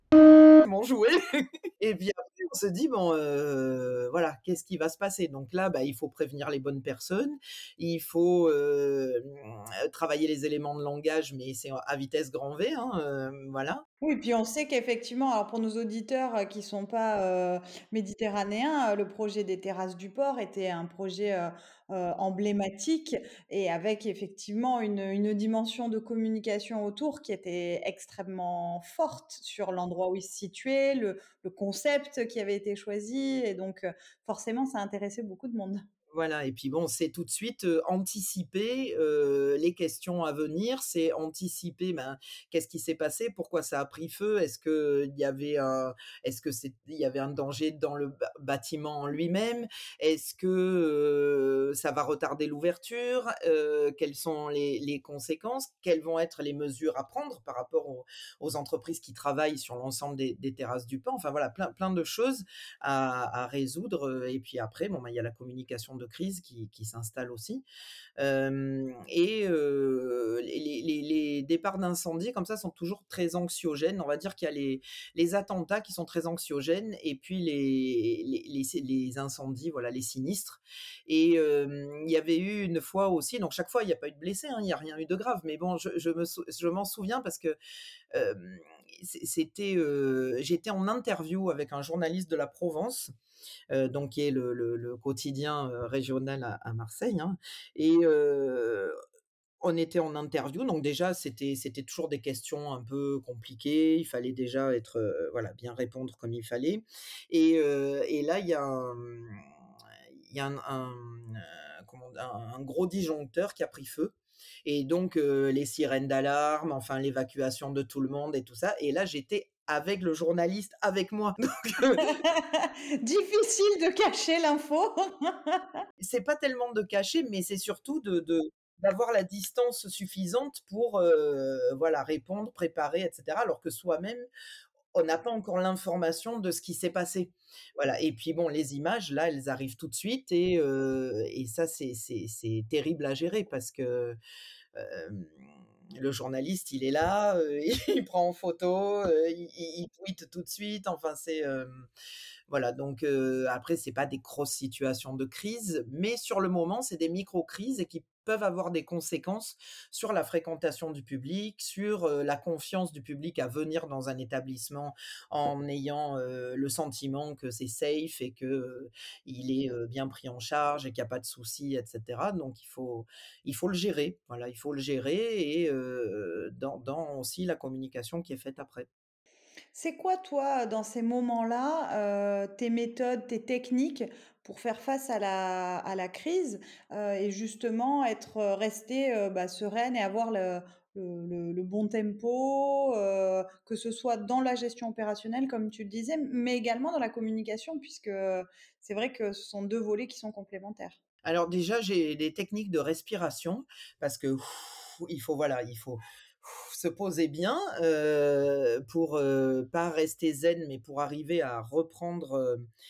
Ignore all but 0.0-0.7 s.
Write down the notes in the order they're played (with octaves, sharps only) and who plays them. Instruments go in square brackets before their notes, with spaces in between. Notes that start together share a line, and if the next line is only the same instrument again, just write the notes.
[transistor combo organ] D#4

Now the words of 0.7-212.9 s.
mon jouet. et après, on se dit, bon, euh, voilà, qu'est-ce qui va se passer? Donc là, bah, il faut prévenir les bonnes personnes. Il faut euh, travailler les éléments de langage, mais c'est à vitesse grand V. Hein, euh, voilà. Oui, puis on sait qu'effectivement, alors pour nos auditeurs qui sont pas méditerranéens, le projet des terrasses du port était un projet emblématique et avec effectivement une, une dimension de communication autour qui était extrêmement forte sur l'endroit où il se situait, le, le concept qui avait été choisi et donc forcément ça intéressait beaucoup de monde. Voilà, et puis bon, c'est tout de suite anticiper les questions à venir, c'est anticiper ben, qu'est-ce qui s'est passé, pourquoi ça a pris feu, est-ce que il y avait un, est-ce que c'est, il y avait un danger dans le bâtiment en lui-même, est-ce que ça va retarder l'ouverture, quelles sont les, les, conséquences, quelles vont être les mesures à prendre par rapport aux, entreprises qui travaillent sur l'ensemble des, des, terrasses du port, enfin voilà, plein plein de choses à, à résoudre, et puis après, bon, ben, il y a la communication de crise qui, qui s'installe aussi. Euh, et euh, les, les, départs d'incendie comme ça sont toujours très anxiogènes. On va dire qu'il y a les, les attentats qui sont très anxiogènes et puis les, incendies, voilà, les sinistres. Et euh, il y avait eu une fois aussi, donc chaque fois il n'y a pas eu de blessés, hein, il n'y a rien eu de grave, mais bon, je, je me je m'en souviens parce que c'était j'étais en interview avec un journaliste de la Provence donc qui est le, quotidien euh, régional à, Marseille hein, et euh, on était en interview, donc déjà c'était c'était toujours des questions un peu compliquées. Il fallait déjà être euh, voilà bien répondre comme il fallait. Et, euh, et là il y a un, il y a un, un, gros disjoncteur qui a pris feu et donc euh, les sirènes d'alarme, enfin l'évacuation de tout le monde et tout ça. Et là, j'étais avec le journaliste avec moi. Euh, Difficile de cacher l'info. c'est pas tellement de cacher, mais c'est surtout de, de d'avoir la distance suffisante pour euh, voilà répondre, préparer, etc. Alors que soi-même, on n'a pas encore l'information de ce qui s'est passé. Voilà. Et puis bon, les images, là, elles arrivent tout de suite et, euh, et ça, c'est, c'est, c'est terrible à gérer parce que euh, le journaliste, il est là, euh, il prend en photo, euh, il, il, tweet tout de suite. Enfin, c'est euh, voilà. Donc euh, après, c'est pas des grosses situations de crise, mais sur le moment, c'est des micro crises et qui peuvent avoir des conséquences sur la fréquentation du public, sur la confiance du public à venir dans un établissement en ayant le sentiment que c'est safe et que il est bien pris en charge et qu'il n'y a pas de soucis, etc. Donc il faut il faut le gérer. Voilà, il faut le gérer et dans, dans aussi la communication qui est faite après. C'est quoi, toi, dans ces moments-là, heu, tes méthodes, tes techniques pour faire face à la crise, heu, et justement être, heu, restée, heu, bah, sereine et avoir le bon tempo, que ce soit dans la gestion opérationnelle comme tu le disais, mais également dans la communication puisque, c'est vrai que ce sont 2 volets qui sont complémentaires? Alors déjà, j'ai des techniques de respiration parce que il faut voilà, il faut se poser bien euh, pour euh, pas rester zen, mais pour arriver à reprendre euh,